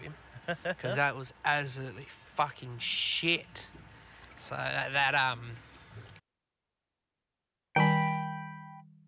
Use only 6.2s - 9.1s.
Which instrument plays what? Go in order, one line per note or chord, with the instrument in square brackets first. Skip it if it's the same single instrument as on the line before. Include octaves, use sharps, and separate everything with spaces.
[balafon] D#3 G3 G#5 [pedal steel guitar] G5 B5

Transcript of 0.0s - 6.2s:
him because that was absolutely fucking shit. So that, that um,